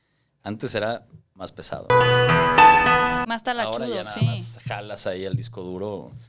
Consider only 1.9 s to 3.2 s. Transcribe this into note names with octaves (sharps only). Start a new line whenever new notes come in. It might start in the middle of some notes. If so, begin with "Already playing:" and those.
Already playing: B2 B4
B3
E2
B3 A5
B3